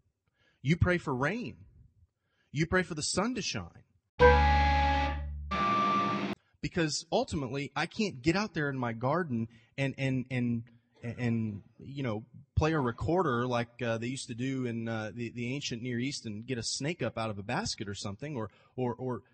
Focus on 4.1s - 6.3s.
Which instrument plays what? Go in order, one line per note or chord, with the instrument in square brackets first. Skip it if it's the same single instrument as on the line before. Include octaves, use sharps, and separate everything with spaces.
[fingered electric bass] D2 [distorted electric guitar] C#4 D4 [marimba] B4 B5 G6 [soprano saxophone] G#5
[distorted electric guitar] C#2 G2 [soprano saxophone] D6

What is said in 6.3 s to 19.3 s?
because ultimately I can't get out there in my garden and and and and you know play a recorder like uh, they used to do in uh, the the ancient Near East and get a snake up out of a basket or something, or or or